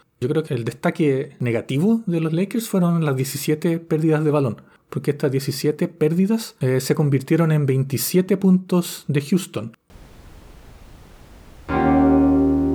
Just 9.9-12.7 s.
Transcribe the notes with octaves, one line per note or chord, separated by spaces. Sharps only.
D#2 C#4 F4 G4 F#5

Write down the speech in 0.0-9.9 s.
Yo creo que el destaque negativo de los Lakers fueron las 17 pérdidas de balón, porque estas 17 pérdidas eh, se convirtieron en 27 puntos de Houston.